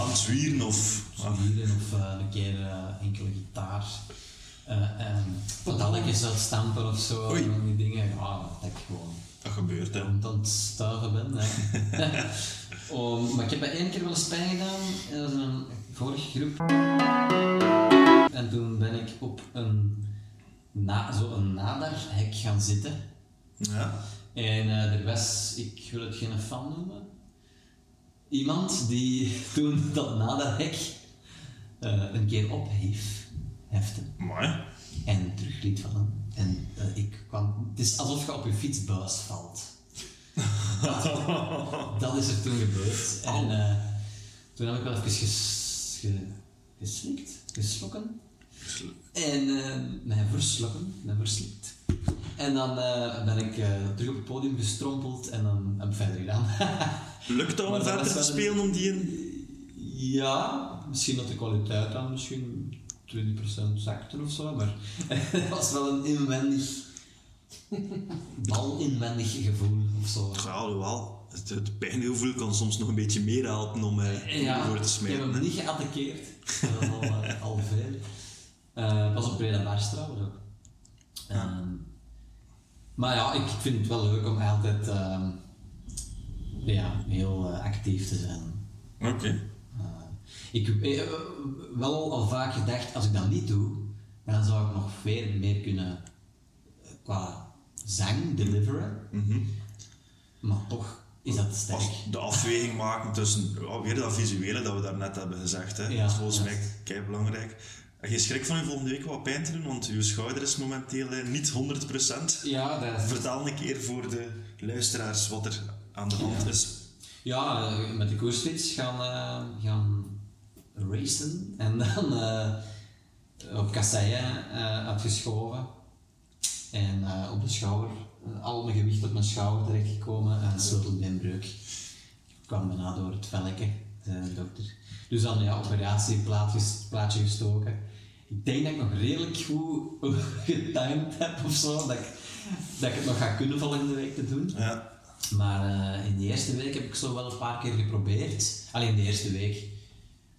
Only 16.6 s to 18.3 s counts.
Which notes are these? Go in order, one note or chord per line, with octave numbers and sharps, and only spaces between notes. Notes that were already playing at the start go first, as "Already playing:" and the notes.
Already playing: E3
C#4
B3
F#3
A2
C#4 F#4
E4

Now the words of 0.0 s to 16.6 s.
aan het zwieren of... zwieren of eh, een keer eh, enkele gitaar. eh en pedalletjes uitstampen of zo. Oei. en die dingen. Ja, dat ik gewoon dat gebeurt, hè. aan het stuiven ben. Maar ik heb bij één keer wel eens pijn gedaan. Dat is een vorige groep.